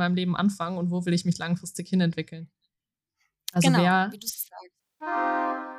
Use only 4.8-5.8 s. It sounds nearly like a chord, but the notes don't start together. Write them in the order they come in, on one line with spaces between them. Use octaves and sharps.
D#4 F4 G4 C4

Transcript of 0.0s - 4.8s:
meinem Leben anfangen und wo will ich mich langfristig hinentwickeln. Also genau, wäre